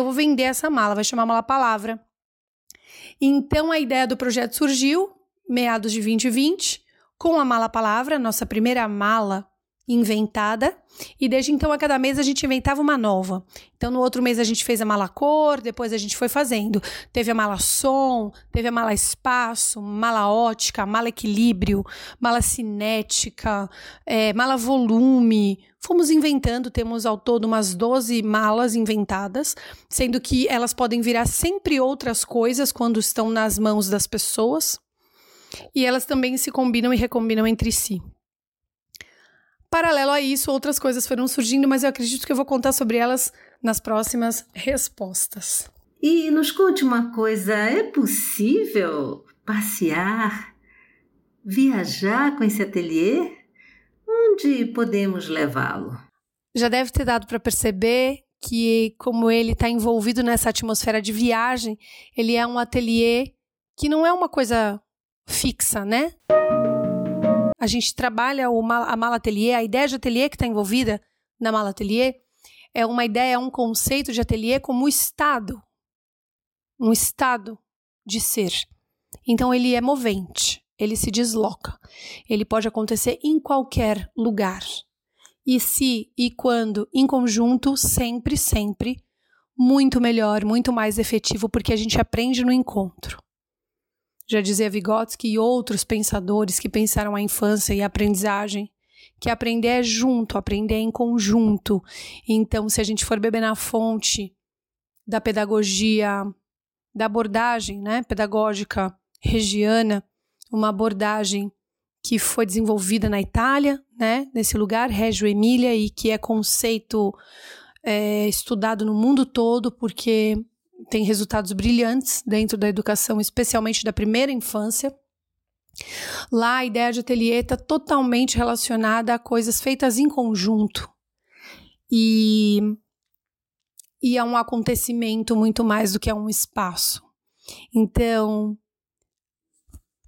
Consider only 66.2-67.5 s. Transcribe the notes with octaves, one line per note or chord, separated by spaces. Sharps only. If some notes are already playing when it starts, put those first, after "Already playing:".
F#4 D#5
C3 A#3 D4
A4
F#3
D#4
B2 A3 A#3 C#5 D#5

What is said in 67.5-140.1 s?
A gente trabalha o, a mala ateliê, a ideia de ateliê que está envolvida na mala ateliê é uma ideia, é um conceito de ateliê como estado, um estado de ser. Então ele é movente, ele se desloca, ele pode acontecer em qualquer lugar. E se e quando em conjunto, sempre, sempre, muito melhor, muito mais efetivo, porque a gente aprende no encontro. Já dizia Vygotsky e outros pensadores que pensaram a infância e a aprendizagem, que aprender é junto, aprender é em conjunto. Então, se a gente for beber na fonte da pedagogia, da abordagem né, pedagógica regiana, uma abordagem que foi desenvolvida na Itália, né, nesse lugar, Reggio Emília, e que é conceito é, estudado no mundo todo, porque tem resultados brilhantes dentro da educação, especialmente da primeira infância. Lá a ideia de ateliê está totalmente relacionada a coisas feitas em conjunto. E, e a um acontecimento muito mais do que a um espaço. Então,